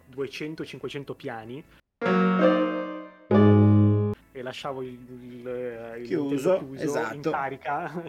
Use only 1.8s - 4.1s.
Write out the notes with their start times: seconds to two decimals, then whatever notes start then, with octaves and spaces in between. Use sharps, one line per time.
2.01 F#3 A#3
2.39 D#4 C5 D5
3.31 G#2 G#3 D5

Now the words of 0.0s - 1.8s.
200-500 piani